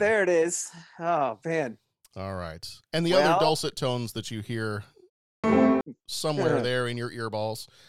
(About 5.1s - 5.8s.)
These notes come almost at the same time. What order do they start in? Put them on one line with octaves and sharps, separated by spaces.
A3 G3 C4